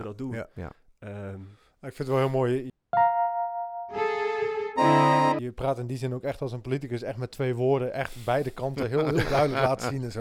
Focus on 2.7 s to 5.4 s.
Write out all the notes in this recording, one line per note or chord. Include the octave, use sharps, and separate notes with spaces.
F5 A#5
G#4 A4
D3 C4 E4 D#5 A#5